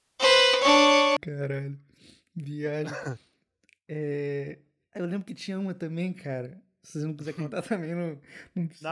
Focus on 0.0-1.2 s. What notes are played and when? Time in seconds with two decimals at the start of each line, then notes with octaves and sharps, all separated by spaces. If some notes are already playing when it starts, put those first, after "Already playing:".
0.20 B4 C5
0.61 D4 C#5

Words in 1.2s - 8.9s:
Caralho. Viagem. É, Eu lembro que tinha uma também, cara. Se você não quiser contar também, não, não precisa.